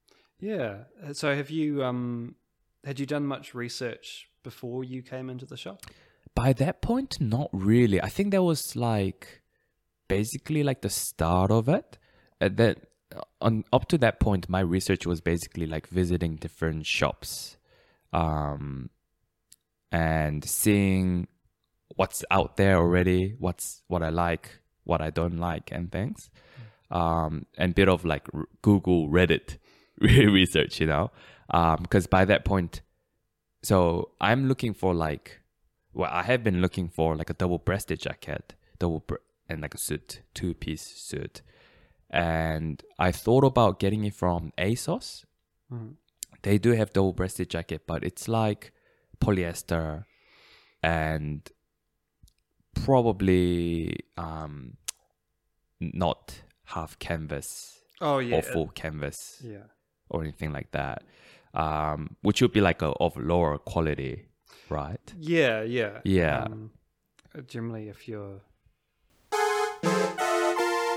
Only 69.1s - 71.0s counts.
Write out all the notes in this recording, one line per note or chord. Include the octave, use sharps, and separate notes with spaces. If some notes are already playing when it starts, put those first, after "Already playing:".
G#4 A4 F#5 G#5 C6
E3 F#3 G#4 A4 C5
F4 A4 D#5 E5 F#5
F4 A#4 A5 C6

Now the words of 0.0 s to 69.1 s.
Yeah. Uh, So have you um had you done much research before you came into the shop? by that point not really i think there was like basically like the start of it. And then on up to that point my research was basically like visiting different shops um and seeing what's out there already what's what i like what i don't like and things. Um and bit of like google reddit research you know? Um because by that point so i'm looking for like well, I have been looking for like a double breasted jacket, double and like a suit, two piece suit. And I thought about getting it from ASOS. they do have double breasted jacket, but it's like polyester and probably um not half canvas Oh yeah. or full canvas Yeah. or anything like that. Um, which would be like a of lower quality, right? Yeah, yeah. Yeah. Um, uh, generally, if you're